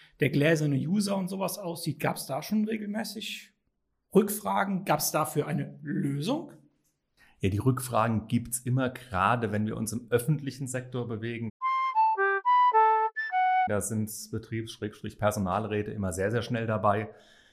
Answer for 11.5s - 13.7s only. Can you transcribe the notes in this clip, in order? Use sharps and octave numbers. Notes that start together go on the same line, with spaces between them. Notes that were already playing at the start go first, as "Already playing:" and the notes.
C6
A5
G4
B5
A4
A6
F#5